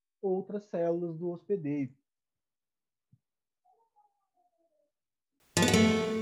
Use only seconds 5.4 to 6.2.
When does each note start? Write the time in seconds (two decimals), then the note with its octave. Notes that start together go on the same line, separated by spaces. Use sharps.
5.57 F3
5.62 B3
5.68 F#4
5.73 A3